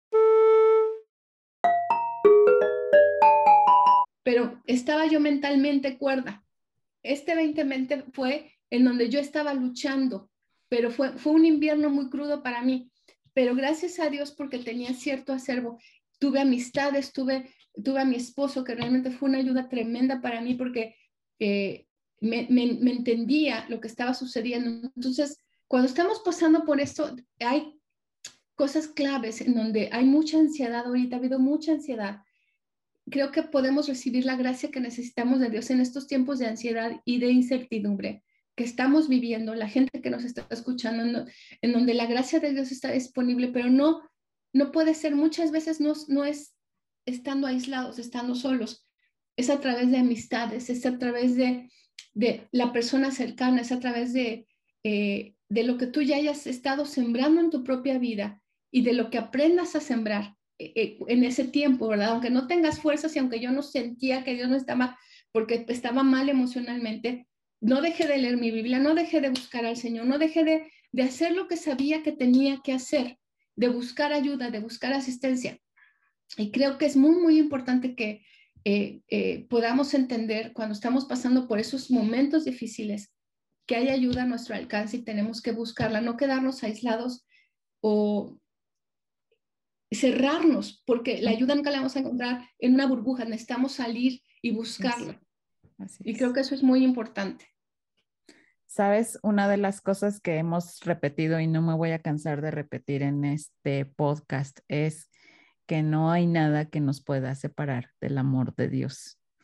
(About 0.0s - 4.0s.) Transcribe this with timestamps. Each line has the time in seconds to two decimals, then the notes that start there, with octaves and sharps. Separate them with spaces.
0.14 A4
1.64 F5
1.90 A#5
2.25 G#4
2.47 B4
2.61 D#5
2.93 D5
3.22 A5
3.46 G#5
3.67 B5
3.86 B5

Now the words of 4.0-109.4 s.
pero estaba yo mentalmente cuerda. Este 2020 fue en donde yo estaba luchando, pero fue, fue un invierno muy crudo para mí. Pero gracias a Dios porque tenía cierto acervo tuve amistades, tuve, tuve a mi esposo, que realmente fue una ayuda tremenda para mí porque eh, me, entendía lo que estaba sucediendo. Entonces, cuando estamos pasando por esto, hay cosas claves en donde hay mucha ansiedad, ahorita ha habido mucha ansiedad. Creo que podemos recibir la gracia que necesitamos de Dios en estos tiempos de ansiedad y de incertidumbre que estamos viviendo, la gente que nos está escuchando, en donde la gracia de Dios está disponible, pero no no puede ser, muchas veces no, es estando aislados, estando solos, es a través de amistades, es a través de, la persona cercana, es a través de, eh, de lo que tú ya hayas estado sembrando en tu propia vida y de lo que aprendas a sembrar eh, eh, en ese tiempo, ¿verdad? Aunque no tengas fuerzas y aunque yo no sentía que Dios no estaba, porque estaba mal emocionalmente, no dejé de leer mi Biblia, no dejé de buscar al Señor, no dejé de, de hacer lo que sabía que tenía que hacer de buscar ayuda, de buscar asistencia. Y creo que es muy, muy importante que eh, eh, podamos entender cuando estamos pasando por esos momentos difíciles que hay ayuda a nuestro alcance y tenemos que buscarla, no quedarnos aislados o cerrarnos, porque la ayuda nunca la vamos a encontrar en una burbuja, necesitamos salir y buscarla. y creo que eso es muy importante. Sabes, una de las cosas que hemos repetido y no me voy a cansar de repetir en este podcast es que no hay nada que nos pueda separar del amor de Dios.